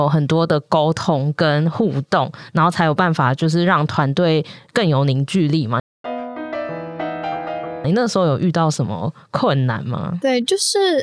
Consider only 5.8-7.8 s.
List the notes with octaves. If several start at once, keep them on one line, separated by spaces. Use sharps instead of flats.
B3 D#5 F5
D#4
D5 E5
E3
D#4 E5 F#5
F5 G5
E3
D#5 F5
E3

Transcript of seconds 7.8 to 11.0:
你那时候有遇到什么困难吗？对，就是